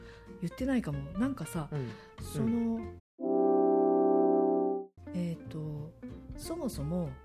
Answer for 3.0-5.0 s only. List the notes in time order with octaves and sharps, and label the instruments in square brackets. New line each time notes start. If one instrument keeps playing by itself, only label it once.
[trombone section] F#3 C4 D4 E4 G4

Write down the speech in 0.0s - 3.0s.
言ってないかも。なんかさ、うん。その、